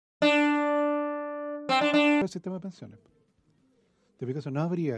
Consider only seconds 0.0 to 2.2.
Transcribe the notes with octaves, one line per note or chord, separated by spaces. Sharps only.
D4
C4
D4
D4